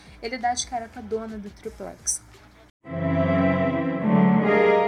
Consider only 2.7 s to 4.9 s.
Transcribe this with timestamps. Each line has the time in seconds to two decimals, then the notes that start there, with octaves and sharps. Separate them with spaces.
2.87 F#2 C#3 E3 C4 E4 E5
4.01 D3 F#3 G#3 A3
4.43 G3 G#4 A#4 D#5 F5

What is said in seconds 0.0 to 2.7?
ele dá de cara com a dona do triplex.